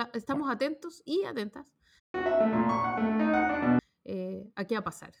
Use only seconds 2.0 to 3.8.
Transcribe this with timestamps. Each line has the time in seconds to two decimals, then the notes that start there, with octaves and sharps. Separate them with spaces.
2.14 F#4
2.26 E5
2.40 A3
2.53 A#2
2.69 C#6
2.84 F#5
2.97 A3
3.19 D#4
3.34 F#5
3.49 D4
3.62 B2